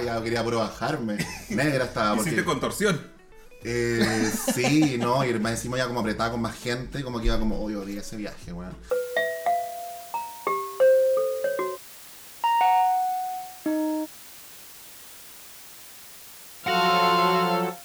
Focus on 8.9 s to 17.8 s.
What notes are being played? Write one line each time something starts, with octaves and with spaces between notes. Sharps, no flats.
B4
E5
F5
A#5
G4
C5
A4
C#5
F#4
A#5
F#5
D#4
F3 F#3 F#4 A4 F5 F#5 C6